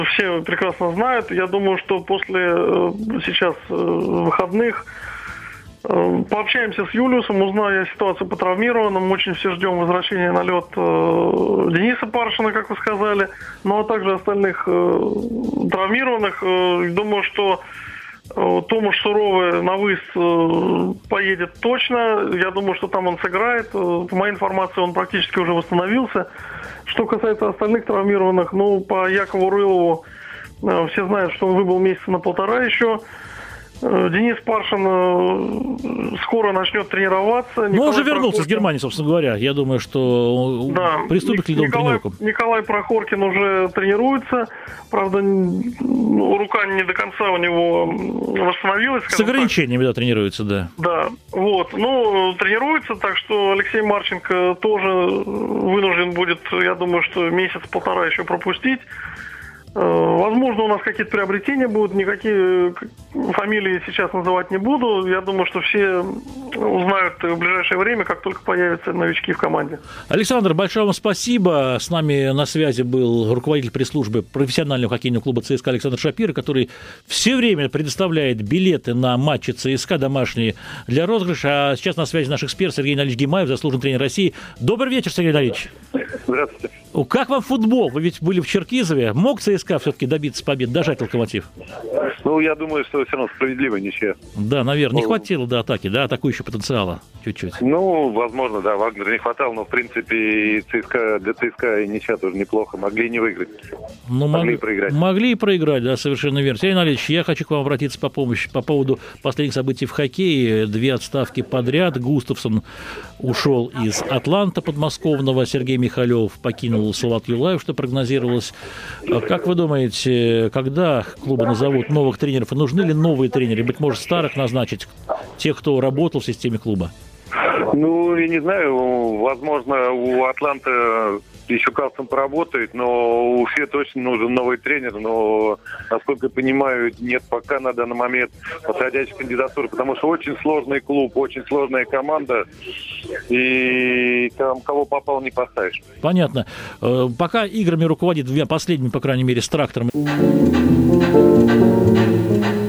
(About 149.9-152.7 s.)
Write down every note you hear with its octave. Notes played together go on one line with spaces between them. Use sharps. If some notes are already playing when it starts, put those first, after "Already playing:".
D3
F3 A3 C#4
E2
C3 E3
F3
A3 D4 F4 A4
A#2
F#3 A#3
A2
F3 A3
G#3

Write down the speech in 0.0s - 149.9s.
все прекрасно знают. Я думаю, что после э, сейчас э, выходных пообщаемся с Юлиусом, узная ситуацию по травмированным. Очень все ждем возвращения на лед Дениса Паршина, как вы сказали, ну а также остальных травмированных. Думаю, что Томаш Суровый на выезд поедет точно. Я думаю, что там он сыграет. По моей информации, он практически уже восстановился. Что касается остальных травмированных, ну, по Якову Рылову э, все знают, что он выбыл месяца на полтора еще. Э, Денис Паршин э, скоро начнет тренироваться. Ну, уже вернулся Прохоркин... с Германии, собственно говоря. Я думаю, что да. приступит к ледовым Николай, тренировкам. Николай Прохоркин уже тренируется. Правда, рука не до конца у него восстановилась. С ограничениями, так. да, тренируется, да. Да, вот. Ну, тренируется, так что Алексей Марченко тоже вынужден будет, я думаю, что месяц-полтора еще пропустить. Возможно, Возможно, у нас какие-то приобретения будут, никакие э, фамилии сейчас называть не буду. Я думаю, что все узнают в ближайшее время, как только появятся новички в команде. Александр, большое вам спасибо. С нами на связи был руководитель пресс-службы профессионального хоккейного клуба ЦСКА Александр Шапир, который все время предоставляет билеты на матчи ЦСКА домашние для розыгрыша. А сейчас на связи наш эксперт Сергей Анатольевич Гимаев, заслуженный тренер России. Добрый вечер, Сергей Анатольевич. Здравствуйте. Как вам футбол? Вы ведь были в Черкизове. Мог ЦСКА все-таки добиться побед, дожать локомотив? Ну, я думаю, что все равно справедливо ничья. Да, наверное. Не ну, хватило до атаки, да, атакующего потенциала чуть-чуть. Ну, возможно, да, Вагнер не хватало, но, в принципе, и ЦСКА, для ЦСКА и ничья тоже неплохо. Могли не выиграть. Ну, могли и проиграть. Могли и проиграть, да, совершенно верно. Сергей Анатольевич, я хочу к вам обратиться по помощи по поводу последних событий в хоккее. Две отставки подряд. Густавсон ушел из Атланта подмосковного. Сергей Михалев покинул Салат Юлаев, что прогнозировалось. Как вы думаете, когда клубы назовут новых тренеров? И нужны ли новые тренеры? Быть может, старых назначить? Тех, кто работал в системе клуба? Ну, я не знаю, возможно, у Атланта еще Калцем поработает, но у Уфе точно нужен новый тренер, но, насколько я понимаю, нет пока на данный момент подходящей кандидатуры, потому что очень сложный клуб, очень сложная команда, и там кого попал не поставишь. Понятно. Э, пока играми руководит, последним, по крайней мере, с трактором